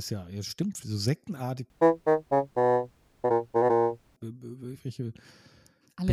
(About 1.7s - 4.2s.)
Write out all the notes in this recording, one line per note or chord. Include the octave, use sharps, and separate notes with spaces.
E3
D#3
C#3
B2
B2
A#2
A#2
B2
A#2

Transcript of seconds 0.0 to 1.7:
ist ja, ja stimmt, so sektenartig,